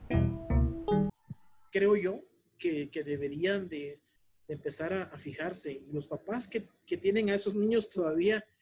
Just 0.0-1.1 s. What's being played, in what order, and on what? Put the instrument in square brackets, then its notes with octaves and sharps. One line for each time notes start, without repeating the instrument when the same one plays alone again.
[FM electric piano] E2 B2 G3 B3 E4
C#2 B2 A#3
D#3 G3 G#4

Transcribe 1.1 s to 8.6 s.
creo yo que, que deberían de, empezar a, a, fijarse. Y los papás que, que, tienen a esos niños todavía